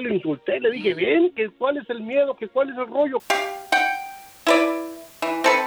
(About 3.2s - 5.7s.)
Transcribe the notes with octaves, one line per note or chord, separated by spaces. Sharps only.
G4 F5
F#5 G5
E4 B4 D5
E3
C4 A4 B4